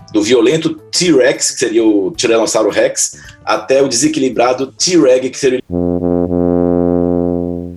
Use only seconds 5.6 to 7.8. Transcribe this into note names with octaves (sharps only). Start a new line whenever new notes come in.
F2
F2
F2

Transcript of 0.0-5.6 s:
Do violento T-Rex, que seria o Tiranossauro Rex, até o desequilibrado T-Reg, que seria o